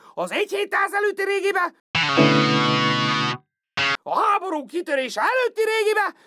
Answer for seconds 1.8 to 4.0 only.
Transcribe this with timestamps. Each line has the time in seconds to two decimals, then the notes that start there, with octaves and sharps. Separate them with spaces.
1.95 E3
2.03 D3
2.09 C#3
2.17 B2 D3 A3 C#4 E4 B4
3.78 C#3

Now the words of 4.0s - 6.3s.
A háború kitörése előtti régibe?